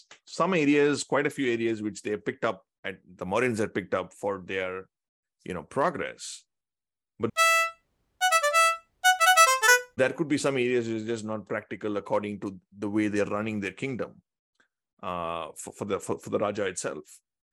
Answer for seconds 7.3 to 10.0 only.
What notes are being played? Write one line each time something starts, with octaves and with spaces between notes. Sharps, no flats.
E5
F#5
E5
D5
E5
F#5
E5
F#5
E5
C5
A4
B4